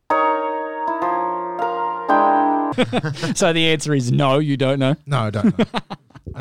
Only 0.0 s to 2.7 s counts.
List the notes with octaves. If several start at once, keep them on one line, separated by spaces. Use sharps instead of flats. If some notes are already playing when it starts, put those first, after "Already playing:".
D#4 A#4 C#5 C#6
E4
F3
A#4 F5
G#3 D4 E4 G5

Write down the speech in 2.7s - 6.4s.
so the answer is no. You don't know. No, I don't know.